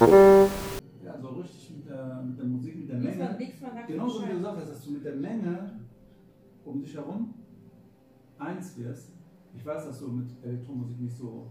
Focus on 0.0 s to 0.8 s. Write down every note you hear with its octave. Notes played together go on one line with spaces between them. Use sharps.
A#2
E2
G3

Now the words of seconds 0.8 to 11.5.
Ja, so richtig mit der, mit der Musik, mit der Menge. Mal ich Genauso wie du hast, dass du mit der Menge um dich herum eins wirst. Ich weiß, dass du mit Elektromusik nicht so.